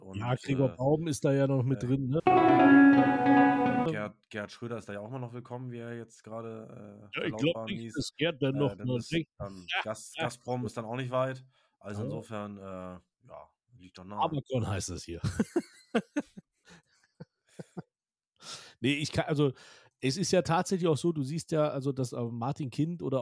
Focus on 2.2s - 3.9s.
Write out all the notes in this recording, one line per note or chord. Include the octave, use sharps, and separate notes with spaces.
F#4
E4
D4
C#4
C#4
B3
C#4
B3
B3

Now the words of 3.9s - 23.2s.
Gerd, Gerd Schröder ist da ja auch mal noch willkommen, wie er jetzt gerade äh, ja, ich glaube nicht, dass Gerd dann noch äh, mal ist, dann Gas, Gazprom ist dann auch nicht weit. Also Ja. insofern, äh, ja, liegt doch nahe. Amazon heißt das hier. nee, ich kann, also es ist ja tatsächlich auch so, du siehst ja, also dass äh, Martin Kind oder